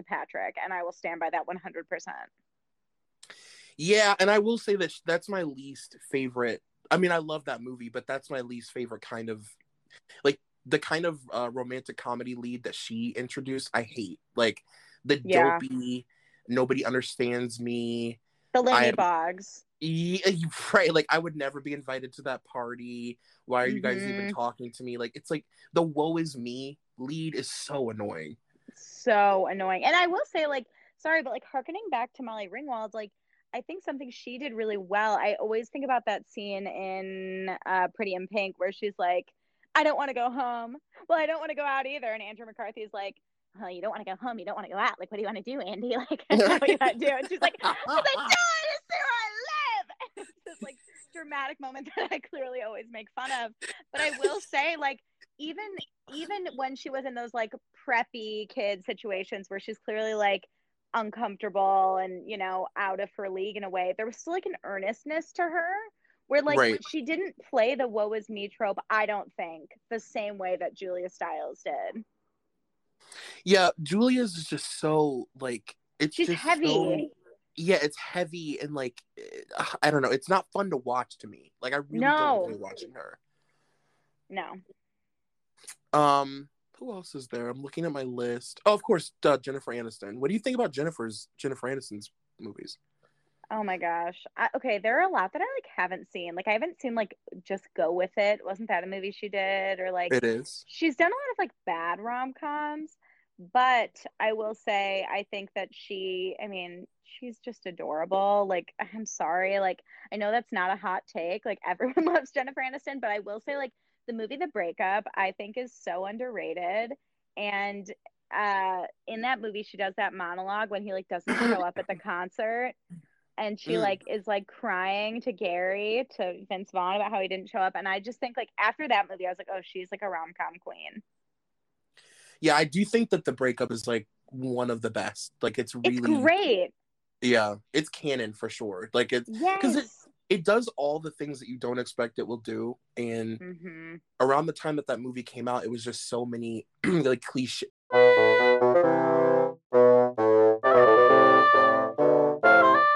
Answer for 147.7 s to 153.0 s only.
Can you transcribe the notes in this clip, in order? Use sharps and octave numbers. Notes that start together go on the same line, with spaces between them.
B2 B4
A2
B2
B2
F3
C3 E3
B2
A2
C3 D5
E5
B2
D5
A2
B2
A2 C3
A2 C3
B2 D3
A2 C3 F5
C5
D5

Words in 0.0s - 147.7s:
Patrick. And I will stand by that 100%. Yeah. And I will say that that's my least favorite. I mean, I love that movie, but that's my least favorite kind of like the kind of uh, romantic comedy lead that she introduced. I hate like the yeah. dopey, nobody understands me the Laney Boggs. Yeah, right. Like I would never be invited to that party. Why are you guys mm-hmm. even talking to me? Like it's like the woe is me lead is so annoying. So annoying. And I will say, like, sorry, but like harkening back to Molly Ringwald, like I think something she did really well. I always think about that scene in uh, Pretty in Pink where she's like, I don't want to go home. Well, I don't want to go out either. And Andrew McCarthy's like, oh, you don't want to go home, you don't want to go out. Like, what do you want to do, Andy? Like, what do you want to do? And she's like, I do it. It's where I live. this like dramatic moment that I clearly always make fun of. But I will say, like, even even when she was in those like preppy kid situations where she's clearly like uncomfortable and you know out of her league in a way, there was still like an earnestness to her where like right. she didn't play the woe is me trope. I don't think the same way that Julia Stiles did. Yeah, Julia's is just so like it's She's just heavy. So, yeah, it's heavy and like eh, I don't know. It's not fun to watch to me. Like I really no. don't enjoy watching her. No. Um, who else is there? I'm looking at my list. Oh, of course, uh, Jennifer Aniston. What do you think about Jennifer's Jennifer Aniston's movies? Oh my gosh. I, okay, there are a lot that I like haven't seen. Like I haven't seen like Just Go With It. Wasn't that a movie she did or like It is. She's done a lot of like bad rom-coms, but I will say I think that she, I mean, she's just adorable. Like I'm sorry, like I know that's not a hot take. Like everyone loves Jennifer Aniston, but I will say like the movie The Breakup I think is so underrated and uh in that movie she does that monologue when he like doesn't show up at the concert and she mm. like is like crying to Gary to Vince Vaughn about how he didn't show up and I just think like after that movie I was like oh she's like a rom-com queen. Yeah, I do think that the breakup is like one of the best. Like it's really it's great. Yeah, it's canon for sure. Like it's because yes. it it does all the things that you don't expect it will do. And mm-hmm. around the time that that movie came out, it was just so many like cliche.